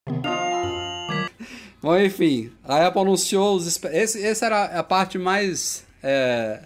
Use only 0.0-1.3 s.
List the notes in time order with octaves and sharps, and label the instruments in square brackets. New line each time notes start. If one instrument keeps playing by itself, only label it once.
[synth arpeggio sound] C3 D#3 B3
[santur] F3 D#5 F5 [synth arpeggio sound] D4 [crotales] F7
[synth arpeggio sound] G#5 B5 E6
[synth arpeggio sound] F#2 [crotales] F#7
[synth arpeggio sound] D#3 F#3 A#4 [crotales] D6 G#6 B6